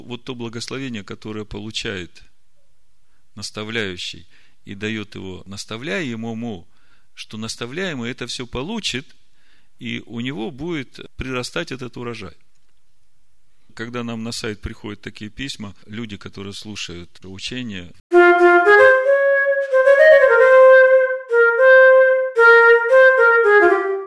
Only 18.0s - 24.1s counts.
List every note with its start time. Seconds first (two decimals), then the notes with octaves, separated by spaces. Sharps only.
18.12 F4
18.38 F4
18.65 G#4
18.78 C5
19.05 C#5
19.72 C5
19.85 C#5
19.98 D#5
20.11 C#5
20.21 C5
20.29 A#4
20.39 C5
21.30 A#4
21.57 C5
22.36 A#4
22.90 C5
23.17 A#4
23.43 G#4
23.61 F4
23.69 G4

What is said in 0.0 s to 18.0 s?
вот то благословение, которое получает наставляющий и дает его наставляемому, что наставляемый это все получит, и у него будет прирастать этот урожай. Когда нам на сайт приходят такие письма, люди, которые слушают учения